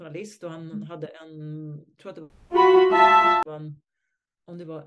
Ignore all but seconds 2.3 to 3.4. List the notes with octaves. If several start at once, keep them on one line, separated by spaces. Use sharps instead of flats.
F4 F#4 B5
F4 E5 A5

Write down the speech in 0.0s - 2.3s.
journalist och han mm. hade en, tror att det